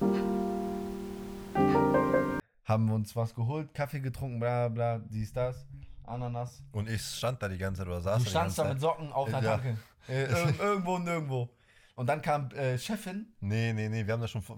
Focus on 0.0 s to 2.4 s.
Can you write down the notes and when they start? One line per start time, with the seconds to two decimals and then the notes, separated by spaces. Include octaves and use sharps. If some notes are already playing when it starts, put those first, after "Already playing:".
0.01 G3 A#3 F4
1.55 F2 D3 G3 C4 G4
1.75 A#4
1.94 C5
2.14 C5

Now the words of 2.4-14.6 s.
Haben wir uns was geholt, Kaffee getrunken, bla bla, dies, das, Ananas. Und ich stand da die ganze Zeit oder saß Du die standst da mit. Socken auf der Ja. Tanke. Ir irgendwo, nirgendwo. Und dann kam äh, Chefin, Nee, nee, nee, wir haben das schon,